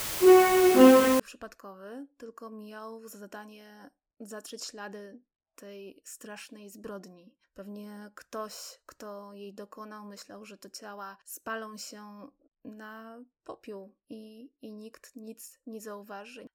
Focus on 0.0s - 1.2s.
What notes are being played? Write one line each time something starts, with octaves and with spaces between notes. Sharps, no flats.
F#4
C4